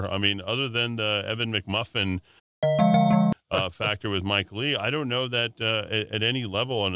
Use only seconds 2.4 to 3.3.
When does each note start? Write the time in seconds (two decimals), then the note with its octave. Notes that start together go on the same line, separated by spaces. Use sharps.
2.63 D3 D#5
2.79 F3 G#3 F5
2.94 D3 F5
3.10 F3 G#3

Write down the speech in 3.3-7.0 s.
uh, factor with Mike Lee, I don't know that uh, at, at any level on